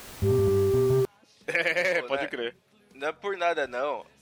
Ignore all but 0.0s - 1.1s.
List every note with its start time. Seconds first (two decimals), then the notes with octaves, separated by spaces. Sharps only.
0.22 G#2 G4
0.30 B2
0.38 G#2
0.47 G2
0.73 B2
0.90 C3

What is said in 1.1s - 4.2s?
É, Pô, pode né? crer. Não é por nada, não.